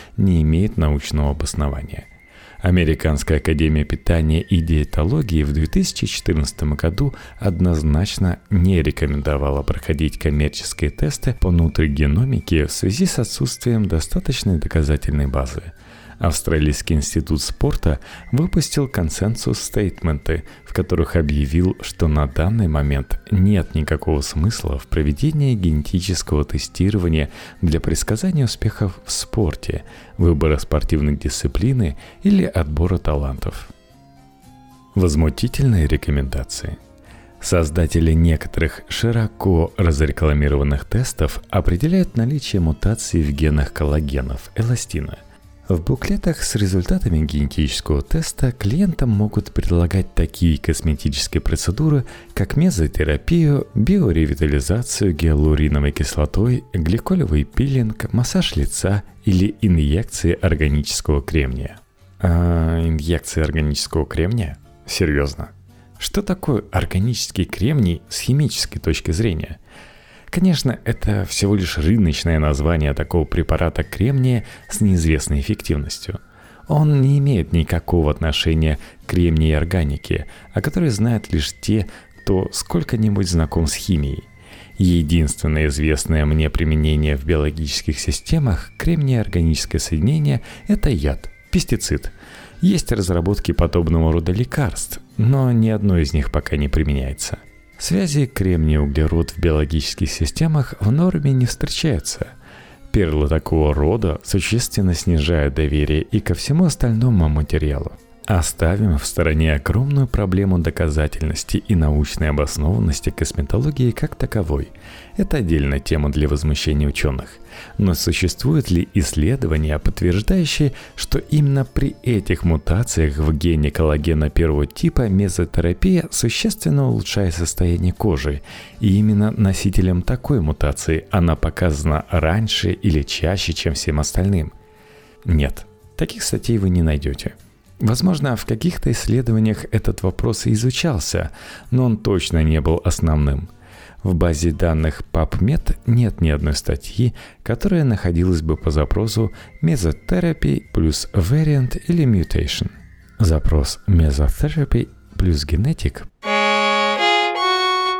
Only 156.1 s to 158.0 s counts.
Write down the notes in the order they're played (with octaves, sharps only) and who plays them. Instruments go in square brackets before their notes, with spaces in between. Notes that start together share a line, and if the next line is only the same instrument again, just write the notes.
[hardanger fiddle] G#3 C#5
F4 G#4
F#4 C#6